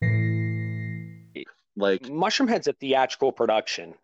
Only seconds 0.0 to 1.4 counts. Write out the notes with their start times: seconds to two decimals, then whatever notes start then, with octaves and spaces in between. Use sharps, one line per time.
0.01 A2 E3 A#6 C7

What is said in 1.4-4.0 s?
mean? Like Mushroomhead's a theatrical production.